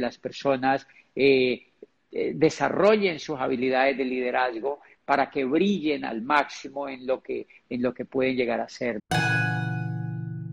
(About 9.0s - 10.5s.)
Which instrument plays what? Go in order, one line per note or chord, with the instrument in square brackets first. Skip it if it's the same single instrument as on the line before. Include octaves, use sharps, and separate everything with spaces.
[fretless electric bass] A#2 C#3 E3 [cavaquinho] F#5 G#5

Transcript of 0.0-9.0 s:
las personas eh, eh, desarrollen sus habilidades de liderazgo para que brillen al máximo en lo que, en lo que pueden llegar a ser,